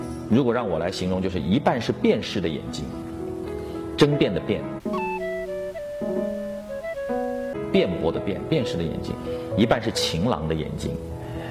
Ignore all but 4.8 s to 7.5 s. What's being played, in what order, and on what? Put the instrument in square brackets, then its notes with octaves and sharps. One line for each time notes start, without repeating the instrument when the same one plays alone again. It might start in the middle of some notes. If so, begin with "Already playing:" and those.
[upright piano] G#3
[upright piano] F#3 [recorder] C#6
[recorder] A5
E5
D5
E5
D5
[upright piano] G#3
F#3
G#3
[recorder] C#5
E5
C#5
[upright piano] B3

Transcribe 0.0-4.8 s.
如果让我来形容，就是一半是辨识的眼睛，争辩的辩，